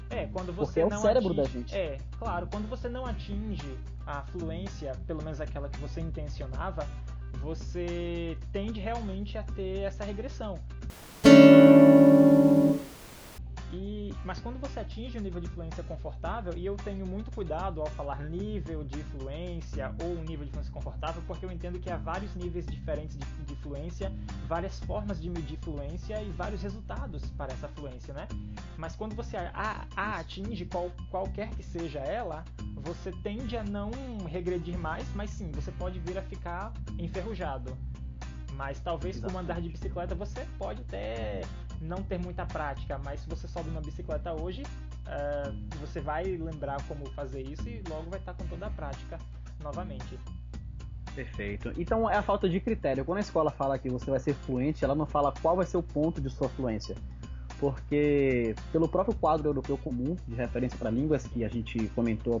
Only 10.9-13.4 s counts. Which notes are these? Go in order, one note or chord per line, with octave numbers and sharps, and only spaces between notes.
D#3 E3 G3 A3 C#4 D4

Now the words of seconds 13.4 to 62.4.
E, mas quando você atinge um nível de fluência confortável, e eu tenho muito cuidado ao falar nível de fluência ou um nível de fluência confortável, porque eu entendo que há vários níveis diferentes de, de fluência, várias formas de medir fluência e vários resultados para essa fluência, né? Mas quando você a, a atinge qual, qualquer que seja ela, você tende a não regredir mais, mas sim, você pode vir a ficar enferrujado. Mas talvez como andar de bicicleta você pode até não ter muita prática, mas se você sobe uma bicicleta hoje, uh, você vai lembrar como fazer isso e logo vai estar com toda a prática novamente. Perfeito. Então é a falta de critério. Quando a escola fala que você vai ser fluente, ela não fala qual vai ser o ponto de sua fluência. Porque, pelo próprio quadro europeu comum de referência para línguas que a gente comentou há